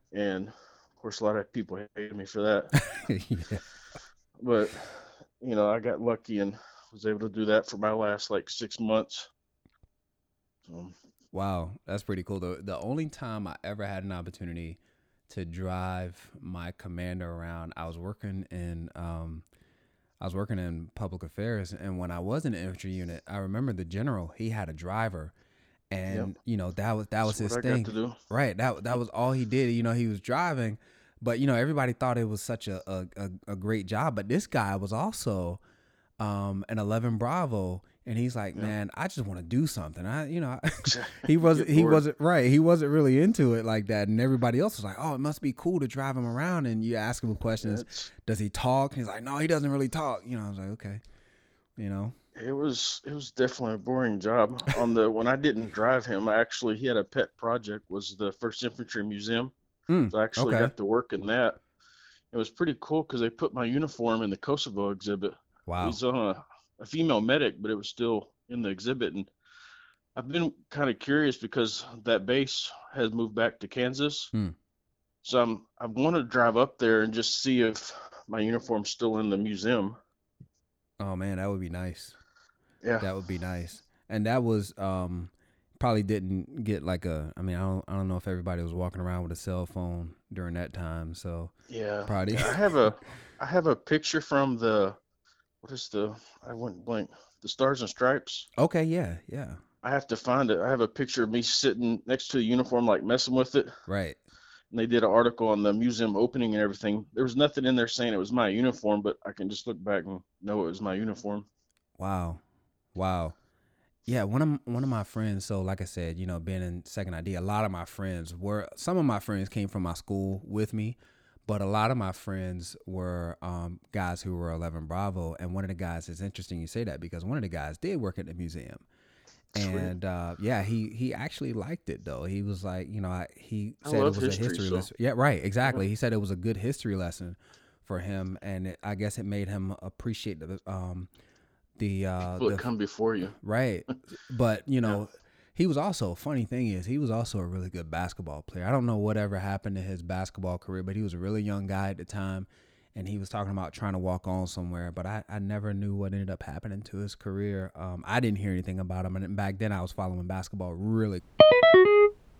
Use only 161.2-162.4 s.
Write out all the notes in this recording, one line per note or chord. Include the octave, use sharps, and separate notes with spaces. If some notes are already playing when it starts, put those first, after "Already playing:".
D#5
B4
E5
F#4
G#4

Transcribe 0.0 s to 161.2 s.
and of course, a lot of people hated me for that. yeah. but you know, I got lucky and was able to do that for my last like six months. So, Wow, that's pretty cool. The only time I ever had an opportunity to drive my commander around, I was working in um I was working in public affairs and when I was in the infantry unit, I remember the general, he had a driver and you know, that was that was that's his thing. got to do. Right. That that was all he did. You know, he was driving, but you know, everybody thought it was such a a, a, a great job. But this guy was also um an eleven Bravo, and he's like, Yeah. man, I just want to do something. I, you know, he wasn't he wasn't right. He wasn't really into it like that, and everybody else was like, oh, it must be cool to drive him around. And you ask him questions, It's- does he talk? He's like, no, he doesn't really talk. You know, I was like, okay, you know, It was it was definitely a boring job. On the when I didn't drive him, I actually he had a pet project was the First Infantry Museum. Hmm, So I actually okay. got to work in that. It was pretty cool because they put my uniform in the Kosovo exhibit. It wow, was on a, a female medic, but it was still in the exhibit. And I've been kind of curious because that base has moved back to Kansas. Hmm. So I'm I want to drive up there and just see if my uniform's still in the museum. oh man, that would be nice. Yeah. That would be nice. And that was um probably didn't get like a I mean, I don't I don't know if everybody was walking around with a cell phone during that time. So Yeah. probably I have a I have a picture from the what is the I went blank the Stars and Stripes. Okay, yeah, yeah. I have to find it. I have a picture of me sitting next to the uniform, like messing with it. Right. And they did an article on the museum opening and everything. There was nothing in there saying it was my uniform, but I can just look back and know it was my uniform. Wow. Wow. Yeah, one of one of my friends, so like I said, you know, being in second ID, a lot of my friends were some of my friends came from my school with me, but a lot of my friends were um, guys who were 11 Bravo. And one of the guys, it's interesting you say that because one of the guys did work at the museum. And uh, yeah, he he actually liked it though. He was like, you know, I, he I said it love was a history, history so- lesson. Yeah, right, exactly. He said it was a good history lesson for him, and it, I guess it made him appreciate the um the uh People the that come before you. right. But you know, he was also funny thing is he was also a really good basketball player. I don't know whatever happened to his basketball career, but he was a really young guy at the time. And he was talking about trying to walk on somewhere, but I, I never knew what ended up happening to his career. Um, I didn't hear anything about him, and back then I was following basketball really